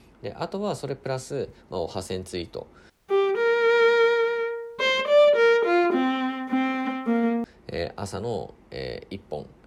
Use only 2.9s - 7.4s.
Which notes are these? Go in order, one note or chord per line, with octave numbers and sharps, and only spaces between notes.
G4
A#4
C5
D5
A#4
F4
C4
C4
A#3